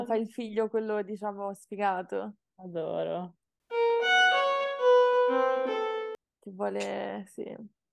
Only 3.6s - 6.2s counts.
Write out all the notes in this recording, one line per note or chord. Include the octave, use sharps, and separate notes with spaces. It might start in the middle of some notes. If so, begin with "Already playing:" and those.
A#4
F#5
C#5
B4
C4
A4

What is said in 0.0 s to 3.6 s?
fa il figlio, quello diciamo sfigato, Adoro.